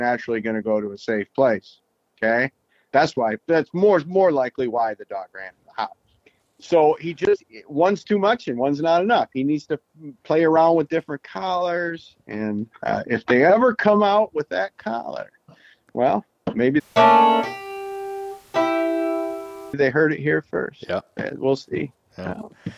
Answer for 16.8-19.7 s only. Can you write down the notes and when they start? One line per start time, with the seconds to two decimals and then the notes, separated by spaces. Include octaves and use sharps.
16.96 A3 A#3 C#4 D4
17.43 G4
18.54 E4 G4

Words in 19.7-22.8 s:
they heard it here first. Yeah, We'll see. Yeah. Um,